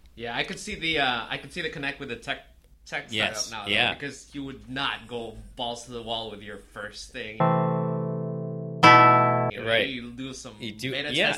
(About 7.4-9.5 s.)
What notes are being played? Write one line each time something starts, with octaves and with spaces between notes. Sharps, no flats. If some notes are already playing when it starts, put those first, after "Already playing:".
Already playing: C3 E3 A3 C4
B2 A3 E4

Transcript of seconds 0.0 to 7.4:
Yeah, I could see the uh, I could see the connect with the tech tech Yes, startup now. though, yeah. because you would not go balls to the wall with your first thing.